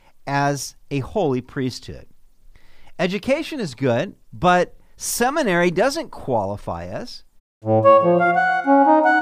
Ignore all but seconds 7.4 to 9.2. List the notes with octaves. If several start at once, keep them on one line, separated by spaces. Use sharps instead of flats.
A2
C#5
F3
F5
F#5
C#4
D#4
F#5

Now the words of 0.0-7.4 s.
as a holy priesthood. Education is good, but seminary doesn't qualify us.